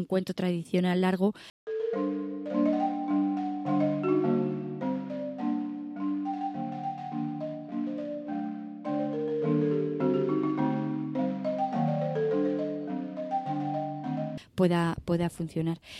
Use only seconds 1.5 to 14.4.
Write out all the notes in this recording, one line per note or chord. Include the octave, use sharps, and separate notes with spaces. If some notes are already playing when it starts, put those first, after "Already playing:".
A4
A#4
G3 D4 C5
D5
G3 A#3 D4 C5
D#5
F#5
G5
G3 D4
F#5
D3 G3 D4 F#5
D#5
F#4
D#4
D3 G3 A#3
G3 C4 C5
D5
G3 A#3 D4 F#5
G3 D4
G5
F#5
G5
D3 F#3 A#3
F#5
G5
F#5
D#3 F#3 A#3 D4
D#5
F#3 A#3 D4
C5
D5
F#3 A3 D4
D3 A3 D4 D5
C5
A#4
A#4
D#3 G3 A#3 D4 A4
A4
G4
D3 G3 C4 F#4
G4
D#4
D#4
D3 A3 C4 D#4
G3 C4 C5
D#5
G5
D#3 F#3 A#3 F#5
D5
C5
A4
G3 D4 C5
C5
D#5
F#3 C4
D#5
G5
D3 G3 D4 G5
F#5
D#5
D#3 A3 C4 F#5
D#5